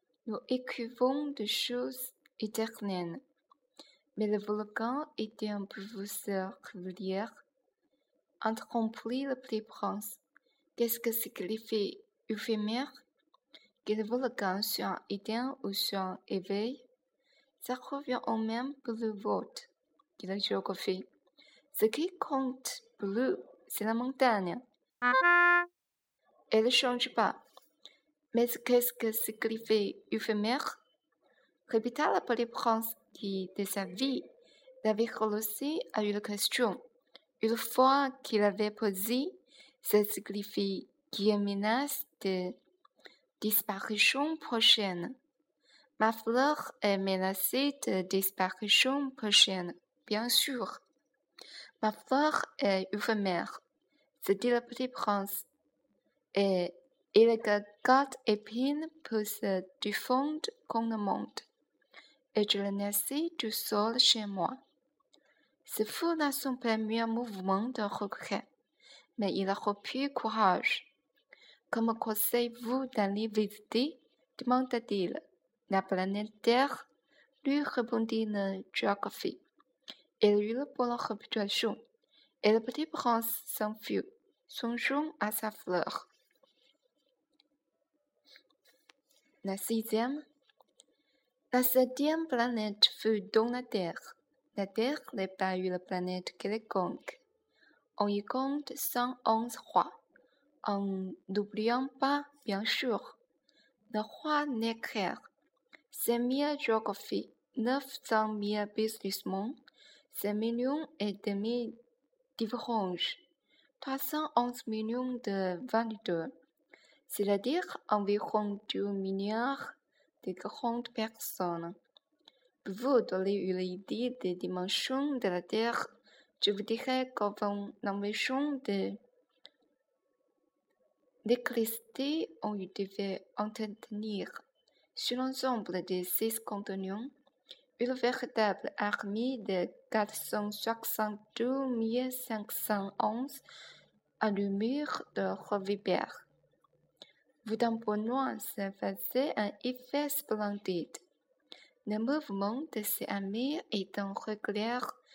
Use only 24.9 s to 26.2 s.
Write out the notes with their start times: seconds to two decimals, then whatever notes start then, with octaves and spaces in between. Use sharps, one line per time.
25.02 B3
25.13 C5
25.23 F4